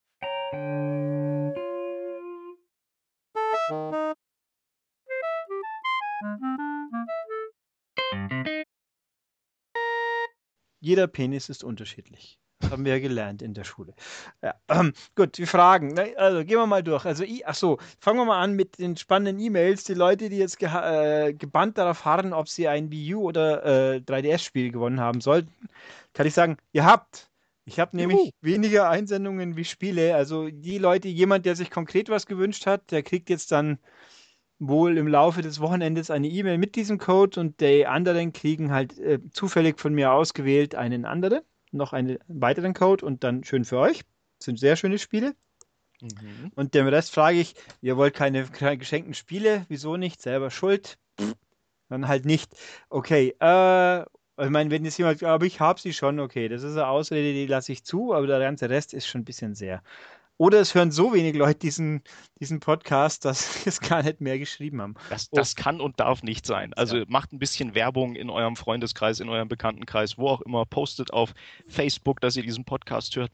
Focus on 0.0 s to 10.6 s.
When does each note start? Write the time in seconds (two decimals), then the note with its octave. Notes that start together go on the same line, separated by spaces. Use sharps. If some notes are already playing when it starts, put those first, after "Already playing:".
0.23 C#5 G5 A#5
0.53 D3 G5
1.56 F4
3.36 A4
3.53 E5
3.70 D#3
3.91 D#4
5.09 C5
5.22 E5
5.49 G4
5.63 A5
5.84 C6
6.01 G#5
6.21 G#3
6.41 C4
6.58 D4
6.92 A#3
7.08 E5
7.27 A4
7.98 C5
8.12 G2
8.31 C3
8.46 D#4
9.75 A#4 A#5